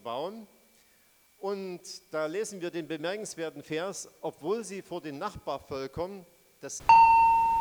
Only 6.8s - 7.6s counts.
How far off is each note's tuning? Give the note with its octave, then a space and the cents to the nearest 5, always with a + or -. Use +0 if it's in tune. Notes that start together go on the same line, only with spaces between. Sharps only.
A#5 -35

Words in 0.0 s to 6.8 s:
bauen. Und da lesen wir den bemerkenswerten Vers, obwohl sie vor den Nachbarvölkern, das